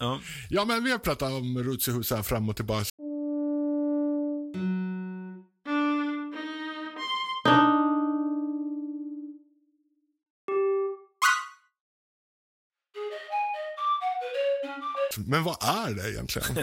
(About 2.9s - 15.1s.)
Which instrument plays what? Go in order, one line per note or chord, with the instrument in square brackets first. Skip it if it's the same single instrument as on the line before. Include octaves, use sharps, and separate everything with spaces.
[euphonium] D4
[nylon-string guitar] F#3
[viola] D4
D#4
C6
[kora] D4 D#4
[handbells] G4
[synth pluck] C6 C#6 D#6 F6 F#6 B6
[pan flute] G#4
D#5
G#5
D#5
D6
F#5
B4
C#5
C#4
D6
C#5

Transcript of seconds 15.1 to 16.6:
Men vad är det egentligen?